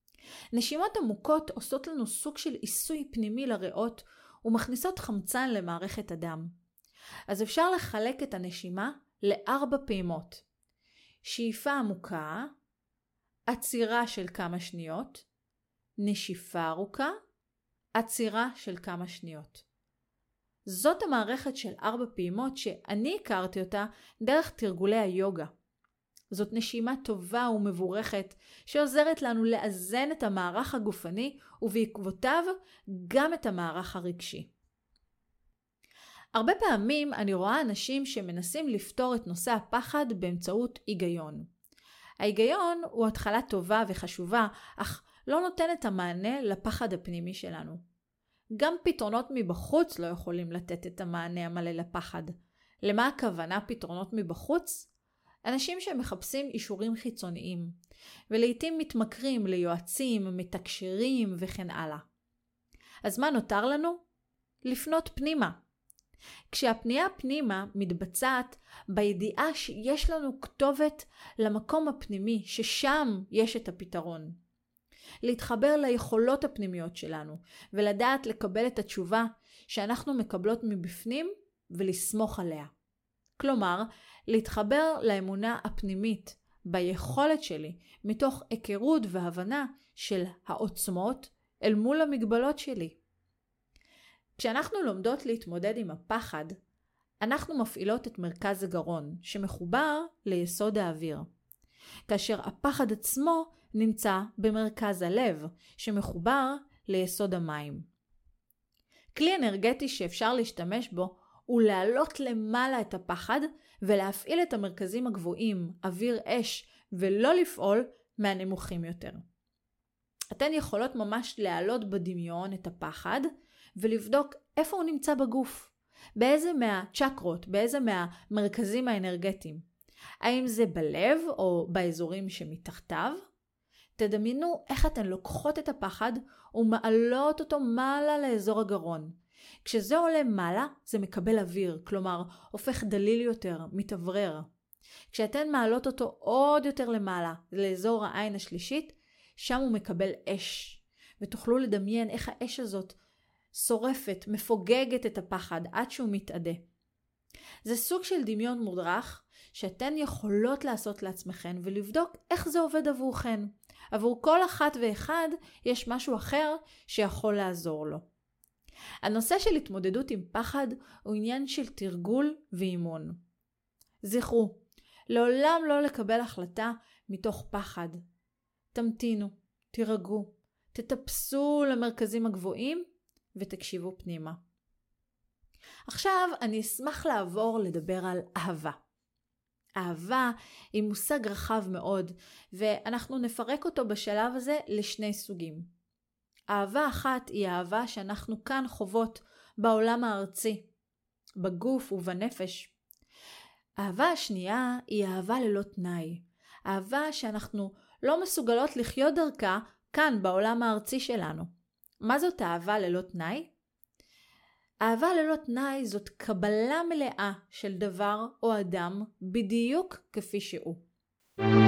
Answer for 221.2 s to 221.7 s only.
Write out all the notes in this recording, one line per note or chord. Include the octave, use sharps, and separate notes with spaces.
A2 G4